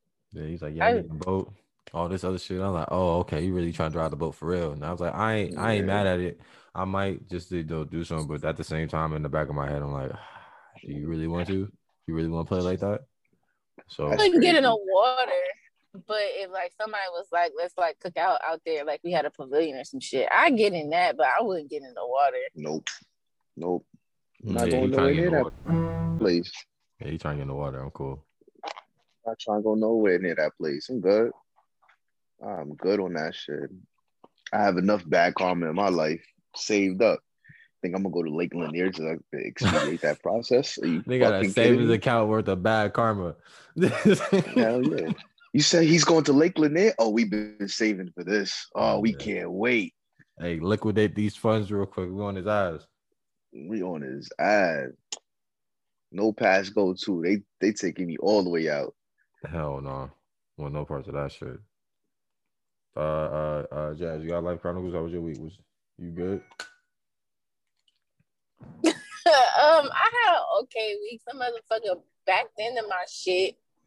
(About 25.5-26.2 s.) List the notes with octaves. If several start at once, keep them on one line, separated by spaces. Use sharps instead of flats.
G2 E3